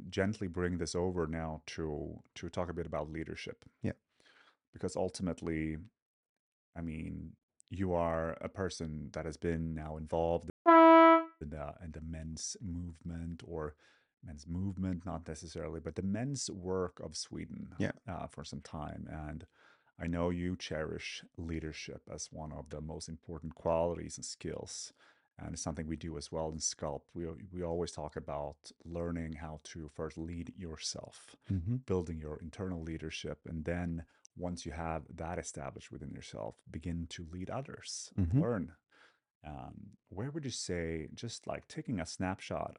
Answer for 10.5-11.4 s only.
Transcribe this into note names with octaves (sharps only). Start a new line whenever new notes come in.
E4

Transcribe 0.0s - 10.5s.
gently bring this over now to to talk a bit about leadership. Yeah. Because ultimately i mean you are a person that has been now involved